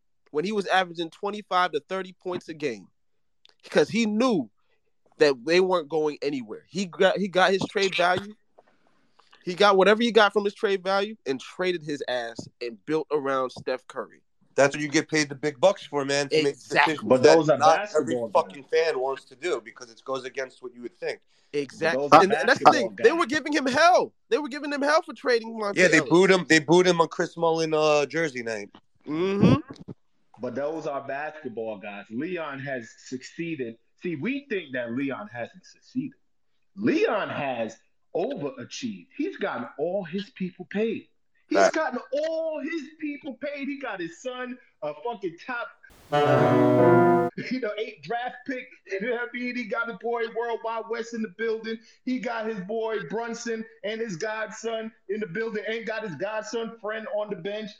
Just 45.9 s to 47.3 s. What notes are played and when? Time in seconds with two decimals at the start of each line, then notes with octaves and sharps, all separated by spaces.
46.11 D3
46.24 C3
46.36 B2 D3
46.78 F3 B3 F4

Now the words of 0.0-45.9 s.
when he was averaging 25 to 30 points a game because he knew that they weren't going anywhere. He got he got his trade value. He got whatever he got from his trade value and traded his ass and built around Steph Curry. That's what you get paid the big bucks for, man. To Exactly. make But that those are not every basketball guys. fucking fan wants to do because it goes against what you would think. Exactly. And, and that's the thing. basketball They were giving him hell. They were giving him hell for trading Monta Yeah, they Ellis. booed him. They booed him on Chris Mullin uh, Jersey night. Mm-hmm. But those are basketball guys. Leon has succeeded. See, we think that Leon hasn't succeeded. Leon has overachieved. He's gotten all his people paid. He's gotten all his people paid. He got his son a fucking top,